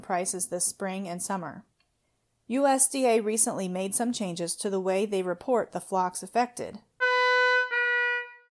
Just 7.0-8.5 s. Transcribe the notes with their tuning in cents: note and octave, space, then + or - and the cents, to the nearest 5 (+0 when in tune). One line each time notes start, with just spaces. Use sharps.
B4 +20
B4 -30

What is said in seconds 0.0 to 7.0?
prices this spring and summer. USDA recently made some changes to the way they report the flocks affected,